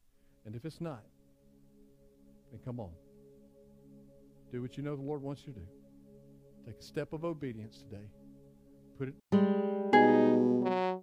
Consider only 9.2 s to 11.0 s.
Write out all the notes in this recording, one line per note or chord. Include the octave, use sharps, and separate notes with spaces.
G3 G#3
B2 D#4 G#4
F#3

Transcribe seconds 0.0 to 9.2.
And if it's not, then come on. Do what you know the Lord wants you to do. Take a step of obedience today. Put